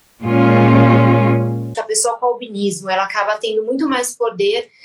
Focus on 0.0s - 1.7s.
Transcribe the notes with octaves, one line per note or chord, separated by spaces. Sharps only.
A#2 G#3 C#4 F4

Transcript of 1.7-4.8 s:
que a pessoa com albinismo ela acaba tendo muito mais poder,